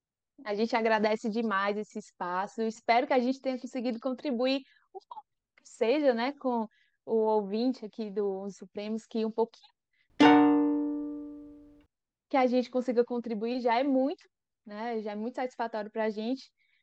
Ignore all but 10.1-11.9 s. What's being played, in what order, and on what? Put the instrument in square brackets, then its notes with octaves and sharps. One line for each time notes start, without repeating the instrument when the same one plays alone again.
[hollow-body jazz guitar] D4 A#4 F#5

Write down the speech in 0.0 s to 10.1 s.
A gente agradece demais esse espaço. Espero que a gente tenha conseguido contribuir um pouco seja, né, com o ouvinte aqui do Supremos que um pouquinho